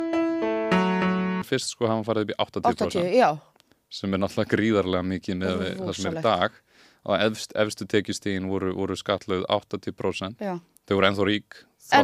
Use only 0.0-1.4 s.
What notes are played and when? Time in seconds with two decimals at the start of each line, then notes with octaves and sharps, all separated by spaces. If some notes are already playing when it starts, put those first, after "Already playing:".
Already playing: E4
0.13 E4
0.42 A3
0.71 F#3
1.02 F#3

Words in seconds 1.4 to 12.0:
að fyrst sko hann farið upp í 80%, 80, já, sem er náttúrulega gríðarlega mikið með við það sem er í dag. Og efst, efstu tekjustíðin voru, voru skattlöð 80% já. Þau voru ennþá rík En